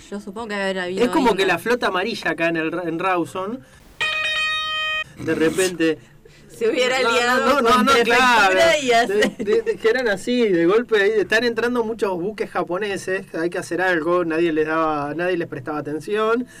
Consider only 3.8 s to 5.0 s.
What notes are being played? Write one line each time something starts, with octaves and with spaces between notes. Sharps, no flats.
D#5
D#5
D#5
D#5